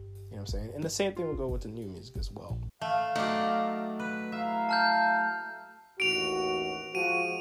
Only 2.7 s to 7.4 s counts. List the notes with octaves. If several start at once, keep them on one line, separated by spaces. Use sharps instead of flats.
A3 F5
F#3 A3 D#4 D5
B4
E4 E5 F5 A#5
A5 F6 G6
A1 D#2 F#4 D7 F7
F3 G#3 F#4 D#7